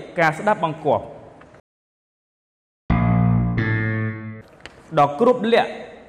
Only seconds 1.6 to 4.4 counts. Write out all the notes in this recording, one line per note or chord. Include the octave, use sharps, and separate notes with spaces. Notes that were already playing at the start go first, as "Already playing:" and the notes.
A#1
A2